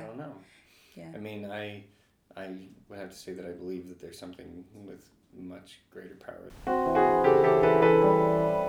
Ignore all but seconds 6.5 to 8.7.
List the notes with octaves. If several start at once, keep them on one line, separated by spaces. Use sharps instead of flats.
C4 F#4
E3
F#4 G#4
C4
C#3 G4 A4
E3 G4 A4
E3 A4 B4
E3 A4 B4
G3